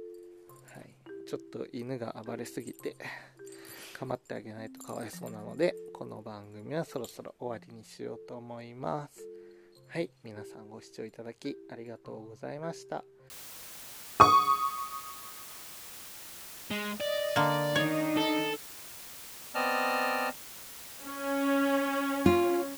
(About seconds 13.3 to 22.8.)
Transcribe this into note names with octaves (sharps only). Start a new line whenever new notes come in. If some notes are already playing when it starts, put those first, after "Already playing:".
C#6 D#6
G#3
D5 D#5
D3 A#3
D#3 D4 D#4 C#5
A4
B3 C4 D5 D#5 A5 F6
C#4
F4